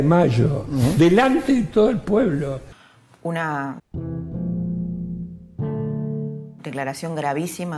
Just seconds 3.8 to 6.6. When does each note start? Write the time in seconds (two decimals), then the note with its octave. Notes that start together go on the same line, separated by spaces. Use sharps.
3.94 E2 C3 E3
4.31 E1 A#2 F3 G#3
5.59 A#2 D3 F#3 A3